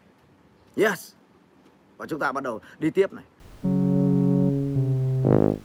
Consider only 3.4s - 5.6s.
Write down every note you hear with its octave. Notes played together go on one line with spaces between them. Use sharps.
C#3 F#3
C3
G#1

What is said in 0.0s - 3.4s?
Yes. Và chúng ta bắt đầu đi tiếp này.